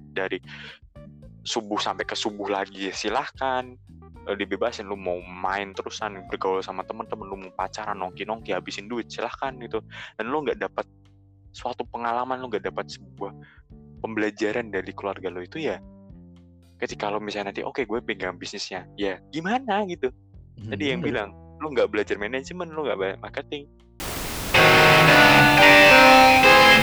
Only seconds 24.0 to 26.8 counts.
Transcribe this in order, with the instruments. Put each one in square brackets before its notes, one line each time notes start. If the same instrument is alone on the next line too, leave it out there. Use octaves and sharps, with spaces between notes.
[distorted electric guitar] A2 D#3 [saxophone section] F#3 C4
[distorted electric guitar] C#2 [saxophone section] B3 D4
[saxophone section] G2 D4 [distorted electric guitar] G5 A#5
[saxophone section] C4
[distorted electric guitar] D2 C5 [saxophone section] E3 C4 G#4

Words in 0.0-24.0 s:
dari subuh sampai ke subuh lagi silahkan. Eh, dibebasin lu mau main terusan bergaul sama temen-temen lu mau pacaran nongki nongki habisin duit silahkan gitu. Dan lu nggak dapat suatu pengalaman lu nggak dapat sebuah pembelajaran dari keluarga lu itu ya ketika lo misalnya nanti oke gue pegang bisnisnya ya gimana gitu. Tadi yang bilang lu nggak belajar manajemen lu nggak belajar marketing.